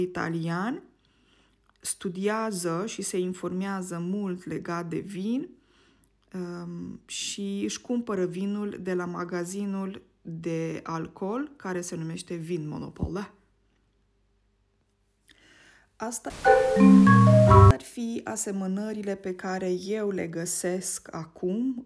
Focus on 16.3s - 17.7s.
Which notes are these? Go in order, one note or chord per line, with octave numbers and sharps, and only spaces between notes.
A4 B4 C5 G5 F#6
G3 C4
A#2 C#6 G#6
D#5
D2 G2 G4 B5 C#6 E6